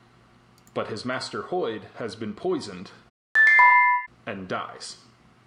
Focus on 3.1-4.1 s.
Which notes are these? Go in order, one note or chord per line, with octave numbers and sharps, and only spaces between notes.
A6
C7
B5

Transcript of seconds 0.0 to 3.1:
But his master Hoid has been poisoned